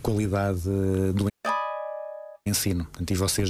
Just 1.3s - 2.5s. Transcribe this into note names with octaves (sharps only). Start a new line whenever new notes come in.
D5 D#5 G#5 B5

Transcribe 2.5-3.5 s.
ensino. Portanto, e vocês